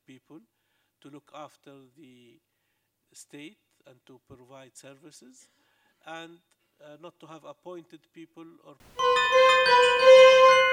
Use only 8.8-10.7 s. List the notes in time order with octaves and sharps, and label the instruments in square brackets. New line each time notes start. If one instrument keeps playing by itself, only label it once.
[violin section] B4 [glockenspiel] C6
[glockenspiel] D#6 A6 D#7 G7
[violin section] C5 [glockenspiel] C6
[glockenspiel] D#6 A6 D#7 G7
[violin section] B4 [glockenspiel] G6
[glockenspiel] D#7 F#7
[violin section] C5 [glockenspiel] G6
[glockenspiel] D#7 F#7
C6
F#6 C7 F#7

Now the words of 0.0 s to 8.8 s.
people to look after the state and to provide services, and uh, not to have appointed people or